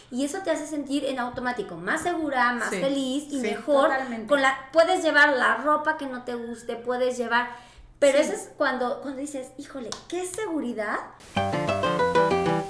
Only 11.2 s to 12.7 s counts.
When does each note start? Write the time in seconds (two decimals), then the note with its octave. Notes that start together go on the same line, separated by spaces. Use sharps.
11.36 G2 G5
11.52 D3 F3
11.68 G2 E5
11.83 D3 F3 C5
11.99 F2 B4
12.15 E3 G3 B4
12.30 F2 G4
12.46 E3 G3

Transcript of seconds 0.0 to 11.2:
Y eso te hace sentir en automático más segura, más Sí, feliz y sí, mejor. totalmente. Con la, puedes llevar la ropa que no te guste, puedes llevar. Pero Sí. eso es cuando, cuando dices, híjole, qué seguridad.